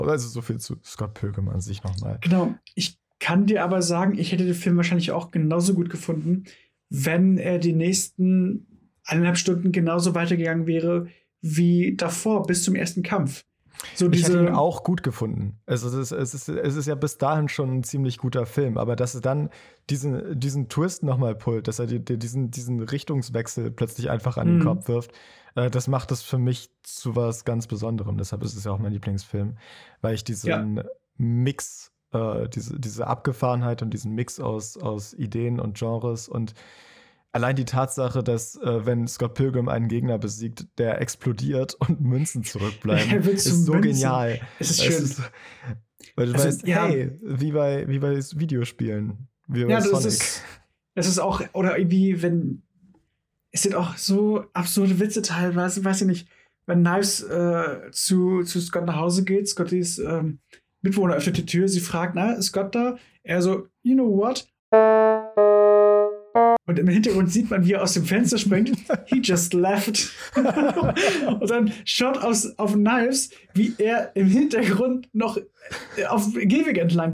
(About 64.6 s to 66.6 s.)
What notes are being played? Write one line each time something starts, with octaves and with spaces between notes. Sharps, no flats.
A3
G#3
A#3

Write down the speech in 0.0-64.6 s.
Also so viel zu Scott Pilgrim an sich nochmal. Genau. Ich kann dir aber sagen, ich hätte den Film wahrscheinlich auch genauso gut gefunden, wenn er die nächsten eineinhalb Stunden genauso weitergegangen wäre wie davor, bis zum ersten Kampf. So Ich hätte ihn auch gut gefunden. Also es ist, es, ist, es ist ja bis dahin schon ein ziemlich guter Film, aber dass er dann diesen, diesen Twist nochmal pullt, dass er dir, dir diesen, diesen Richtungswechsel plötzlich einfach an den Mhm. Kopf wirft, äh, das macht es für mich zu was ganz Besonderem. Deshalb ist es ja auch mein Lieblingsfilm, weil ich diesen Mix, äh, diese, diese Abgefahrenheit und diesen Mix aus, aus Ideen und Genres und Allein die Tatsache, dass äh, wenn Scott Pilgrim einen Gegner besiegt, der explodiert und Münzen zurückbleiben, ist so Münzen. genial. Es ist Es schön. ist- weil du Also, weißt, ja. hey, wie bei, wie bei Videospielen. Wie bei Ja, das Sonic. ist, das ist auch, oder irgendwie, wenn, es sind auch so absurde Witze teilweise, weiß ich nicht, wenn Knives äh, zu, zu Scott nach Hause geht, Scottys ähm, Mitbewohner öffnet die Tür, sie fragt, na, ist Scott da? Er so, you know what?